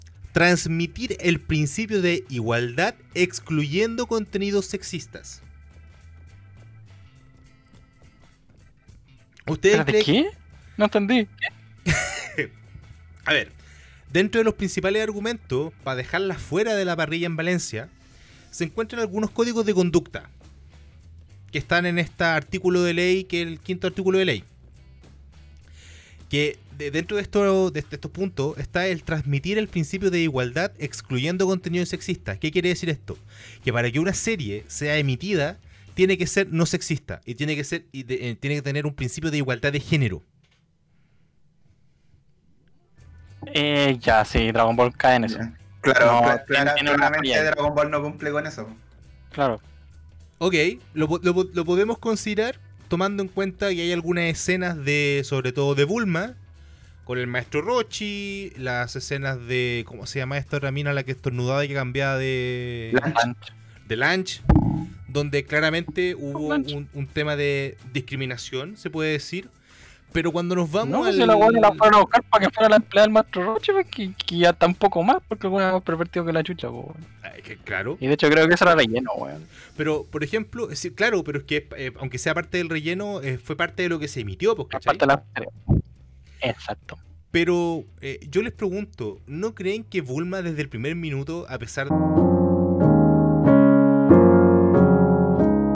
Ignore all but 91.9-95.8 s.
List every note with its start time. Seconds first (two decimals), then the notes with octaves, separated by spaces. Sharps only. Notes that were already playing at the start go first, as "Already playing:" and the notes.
Already playing: F2 D#3
92.16 F#2 F3 C4
92.80 D#2 D#3 G#3 C#4
93.44 C#3 G#3 C#4
94.09 F#2 F3 A#3 F4 C5
94.74 F2 C#3 F#3 C#4 G#4
95.37 C#2 C#3 G#3 D#4